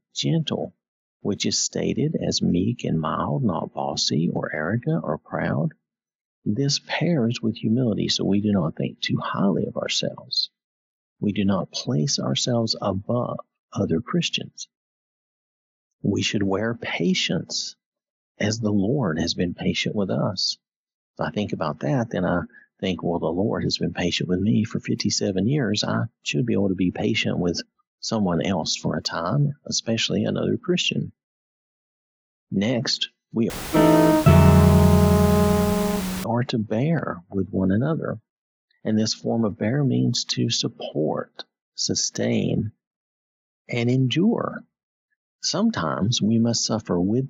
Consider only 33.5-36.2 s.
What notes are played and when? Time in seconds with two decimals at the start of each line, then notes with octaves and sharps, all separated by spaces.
33.74 E3 A3 D#4
34.26 F2 D3 F#3 G#3 E5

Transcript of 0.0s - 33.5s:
gentle, which is stated as meek and mild, not bossy or arrogant or proud. This pairs with humility so we do not think too highly of ourselves. We do not place ourselves above other Christians. We should wear patience as the Lord has been patient with us. If I think about that, then I think, well, the Lord has been patient with me for 57 years. I should be able to be patient with someone else for a time, especially another Christian. Next, we